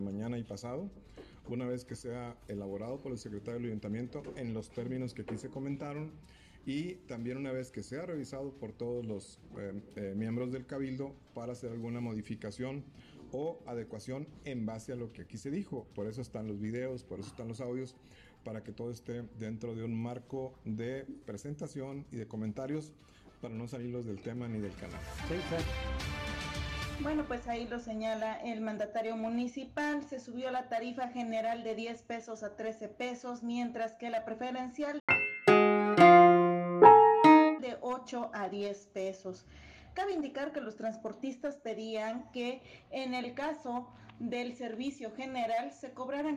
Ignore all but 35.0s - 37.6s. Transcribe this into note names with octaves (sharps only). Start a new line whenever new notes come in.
C7 E7
G#3 F#4
F3 F4
A4 G#5 A#5
D#4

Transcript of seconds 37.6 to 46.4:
de 8 a 10 pesos. Cabe indicar que los transportistas pedían que en el caso del servicio general se cobraran